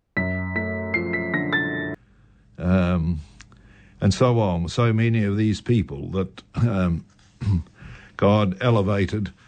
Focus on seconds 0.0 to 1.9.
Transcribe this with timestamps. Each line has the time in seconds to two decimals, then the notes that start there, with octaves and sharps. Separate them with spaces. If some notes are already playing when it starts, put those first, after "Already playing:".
0.17 F#2 B6
0.55 A3 B6
0.94 F3 C7
1.13 B6
1.34 D3 A#6
1.53 A6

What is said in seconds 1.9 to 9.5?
um, and so on. So many of these people that um, God elevated